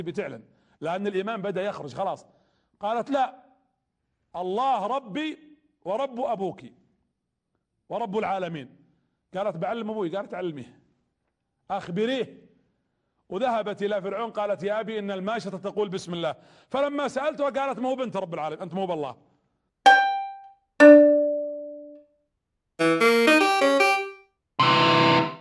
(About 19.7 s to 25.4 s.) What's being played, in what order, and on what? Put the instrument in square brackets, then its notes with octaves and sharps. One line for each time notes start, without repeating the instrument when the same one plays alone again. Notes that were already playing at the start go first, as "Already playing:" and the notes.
[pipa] G5
D4
[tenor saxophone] E3
A#3
D#4
G4
C#4
G4
[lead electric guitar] C3 E3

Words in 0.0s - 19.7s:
بتعلن. لأن الإيمان بدأ يخرج خلاص. قالت لا الله ربي ورب أبوك ورب العالمين. قالت بعلم أبوي. قالت علميه. أخبريه. وذهبت إلى فرعون قالت يا أبي إن الماشطة تقول بسم الله. فلما سألتها قالت مو بنت رب العالمين أنت مو بالله.